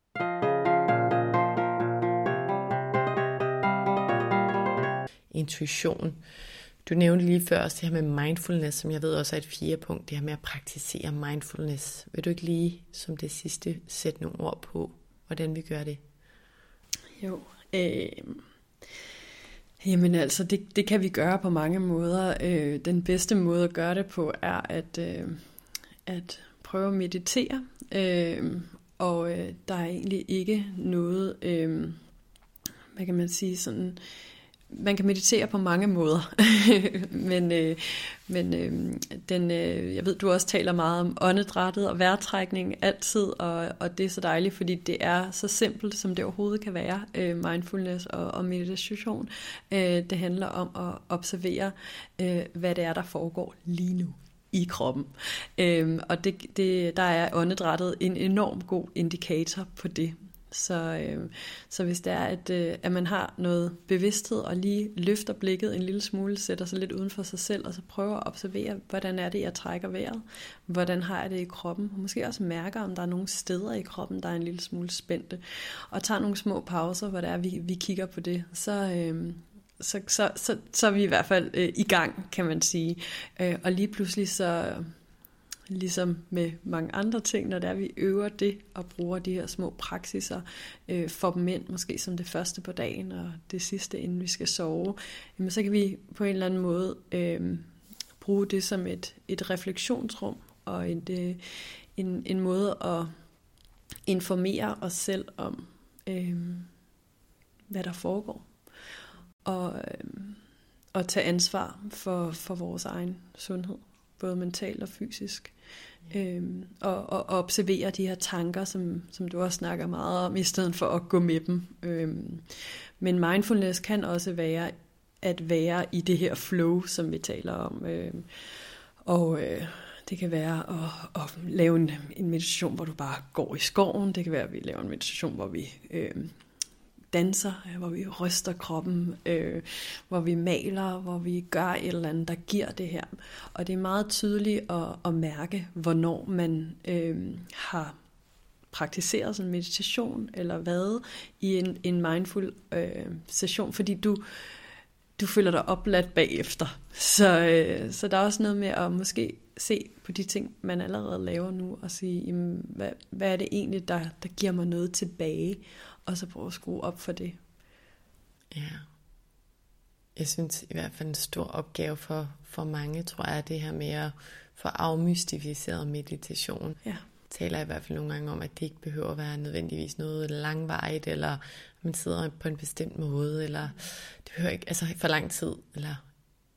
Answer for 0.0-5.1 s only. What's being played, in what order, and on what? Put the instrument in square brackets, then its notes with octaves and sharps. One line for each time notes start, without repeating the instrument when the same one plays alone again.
[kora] F3 D#5 F5
C#3 D#5
F3 F5
A#2 F5
A#2 D#5
F3 C5
F3 A#4
A#2
F3
C3 C#5
G3
C3
C3 C5
D#5
C3 C#5
C3 D#5
G3 F5
G3
D#5
A#2 C#5
D#5
G3 F5
C#5
G3
C5
C3
C#5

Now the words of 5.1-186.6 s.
intuition. Du nævnte lige før også det her med mindfulness, som jeg ved også er et fjerde punkt, det her med at praktisere mindfulness. Vil du ikke lige som det sidste sætte nogle ord på, hvordan vi gør det? Jo, Øh, jamen altså, det, det kan vi gøre på mange måder. Øh, den bedste måde at gøre det på er at, øh, at prøve at meditere. Øh, og øh, der er egentlig ikke noget, øh, hvad kan man sige, sådan... Man kan meditere på mange måder, men, øh, men øh, den, øh, jeg ved, du også taler meget om åndedrættet og vejrtrækning altid, og, og det er så dejligt, fordi det er så simpelt, som det overhovedet kan være, øh, mindfulness og, og meditation. Øh, det handler om at observere, øh, hvad det er, der foregår lige nu i kroppen. Øhm, og det, det, der er åndedrættet en enorm god indikator på det. Så, øh, så hvis det er, at, øh, at man har noget bevidsthed og lige løfter blikket en lille smule, sætter sig lidt uden for sig selv, og så prøver at observere, hvordan er det, jeg trækker vejret? Hvordan har jeg det i kroppen? Og måske også mærker, om der er nogle steder i kroppen, der er en lille smule spændte. Og tager nogle små pauser, hvor det er, vi, vi kigger på det. Så, øh, så, så, så, så er vi i hvert fald øh, i gang, kan man sige. Øh, og lige pludselig så ligesom med mange andre ting, når det er, vi øver det og bruger de her små praksiser øh, for dem ind, måske som det første på dagen og det sidste, inden vi skal sove, jamen, så kan vi på en eller anden måde øh, bruge det som et, et refleksionsrum og et, øh, en, en måde at informere os selv om, øh, hvad der foregår. Og, øh, og tage ansvar for, for vores egen sundhed både mentalt og fysisk. Ja. Øhm, og, og, og observere de her tanker, som, som du også snakker meget om, i stedet for at gå med dem. Øhm, men mindfulness kan også være at være i det her flow, som vi taler om. Øhm, og øh, det kan være at, at lave en, en meditation, hvor du bare går i skoven. Det kan være, at vi laver en meditation, hvor vi øh, danser, øh, hvor vi ryster kroppen, øh, hvor vi maler, hvor vi gør et eller andet, der giver det her. Og det er meget tydeligt at, at mærke, hvornår man øh, har praktiseret sådan meditation eller hvad i en, en mindful øh, session, fordi du du føler dig opladt bagefter. Så, øh, så der er også noget med at måske se på de ting, man allerede laver nu, og sige, jamen, hvad, hvad er det egentlig, der, der giver mig noget tilbage, og så prøve at skrue op for det. Ja. Jeg synes i hvert fald en stor opgave for, for mange, tror jeg, er det her med at få afmystificeret meditation. Ja taler i hvert fald nogle gange om, at det ikke behøver at være nødvendigvis noget langvejt, eller man sidder på en bestemt måde, eller det behøver ikke, altså for lang tid, eller